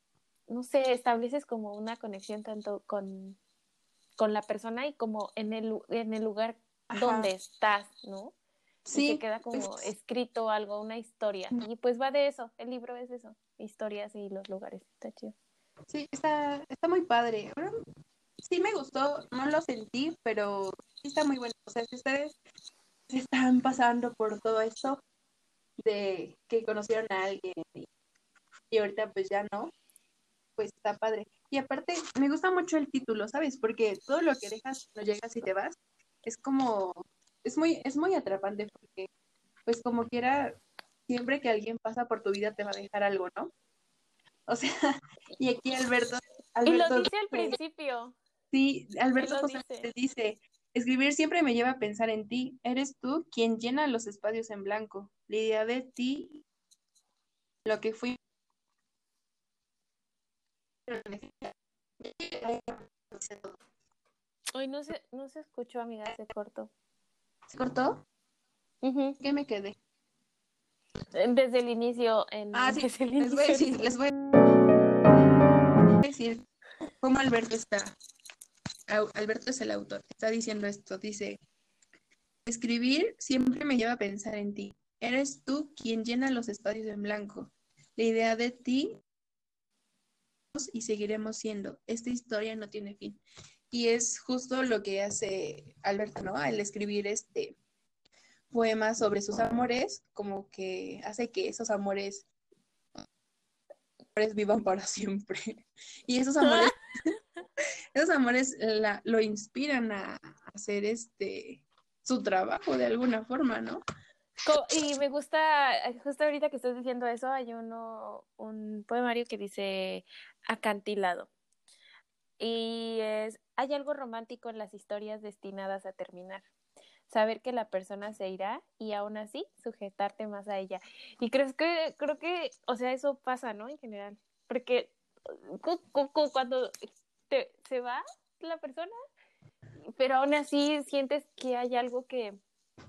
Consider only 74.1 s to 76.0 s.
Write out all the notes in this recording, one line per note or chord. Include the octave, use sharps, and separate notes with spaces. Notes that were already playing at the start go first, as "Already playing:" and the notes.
Already playing: C#4
B2 F#3 A3 C#4 D5
D#5
F#2 D3 G3 C4 D#5
D5
A2 F3 G#3 G#4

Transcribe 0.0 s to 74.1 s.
no sé, estableces como una conexión tanto con, con la persona y como en el, en el lugar Ajá. donde estás, ¿no? Y Sí, se queda como escrito algo, una historia. Y pues va de eso, el libro es eso, historias y los lugares. Está chido. sí, está, está muy padre. Sí me gustó, no lo sentí, pero sí está muy bueno. O sea, si ustedes se están pasando por todo esto de que conocieron a alguien y, y ahorita pues ya no, pues está padre. Y aparte, me gusta mucho el título, ¿sabes? Porque todo lo que dejas cuando llegas y te vas es como, es muy, es muy atrapante porque, pues como quiera, siempre que alguien pasa por tu vida te va a dejar algo, ¿no? O sea, y aquí Alberto, Y lo dice al dice- principio. Sí, Alberto lo justamente dice, escribir siempre me lleva a pensar en ti, eres tú quien llena los espacios en blanco, la idea de ti, lo que fui. Hoy no se, no se escuchó, amiga, se cortó. ¿Se cortó? ¿Qué me quedé? Desde el inicio, en, Ah, sí, desde el les voy a decir, les voy a